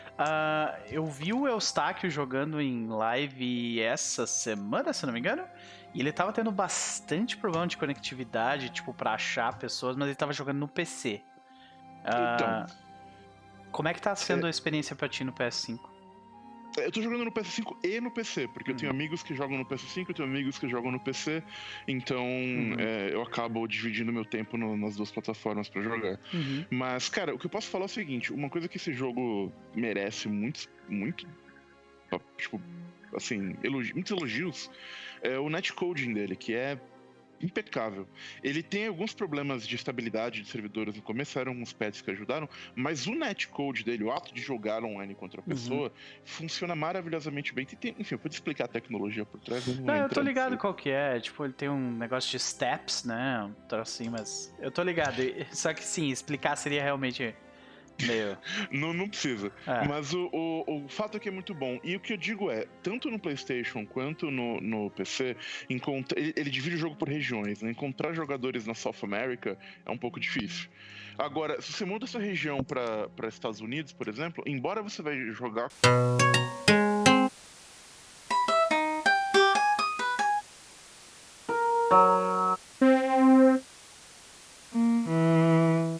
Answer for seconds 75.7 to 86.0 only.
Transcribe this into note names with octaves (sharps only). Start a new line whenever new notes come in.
B2
C#5
A#5
G#3
C4
B5
E5
D#4
G5
G4
G#5
D#6
B4
G#5
A#4
F#3
C4
A#3
E3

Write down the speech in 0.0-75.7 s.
Ah, eu vi o Eustáquio jogando em live essa semana, se não me engano. E ele tava tendo bastante problema de conectividade, tipo, pra achar pessoas, mas ele tava jogando no PC. Ah, como é que tá sendo a experiência pra ti no PS5? Eu tô jogando no PS5 e no PC, porque eu tenho amigos que jogam no PS5, eu tenho amigos que jogam no PC, então é, eu acabo dividindo meu tempo no- nas duas plataformas pra jogar. Uhum. Mas, cara, o que eu posso falar é o seguinte: uma coisa que esse jogo merece muito, muito, tipo, assim, elogi- muitos elogios é o netcoding dele, que é impecável. Ele tem alguns problemas de estabilidade de servidores no começo, eram uns patches que ajudaram, mas o netcode dele, o ato de jogar online contra a Uhum. pessoa, funciona maravilhosamente bem. Tem- enfim, eu vou te explicar a tecnologia por trás. não vou Não, eu tô ligado qual que é. Tipo, ele tem um negócio de steps, né? Um troço assim, mas. Eu tô ligado. Só que sim, explicar seria realmente meio. Não, não precisa. É. Mas o, o, o fato é que é muito bom. E o que eu digo é, tanto no PlayStation quanto no, no PC, encontra, ele, ele divide o jogo por regiões. Né? Encontrar jogadores na South America é um pouco difícil. Agora, se você muda sua região para Estados Unidos, por exemplo, embora você vai jogar